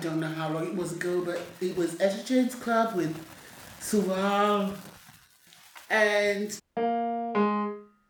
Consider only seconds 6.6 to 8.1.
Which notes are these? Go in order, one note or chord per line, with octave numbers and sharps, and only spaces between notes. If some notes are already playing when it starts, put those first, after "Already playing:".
A#3
G#3